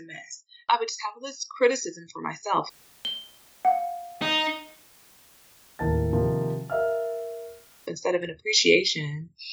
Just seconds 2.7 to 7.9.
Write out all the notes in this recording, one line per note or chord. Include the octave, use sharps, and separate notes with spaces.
G7
F5 F#5
D#4
D#1 A2 A#4 A5 A6
C3 D#3 F3 A#3
A#4 E5 F5 F6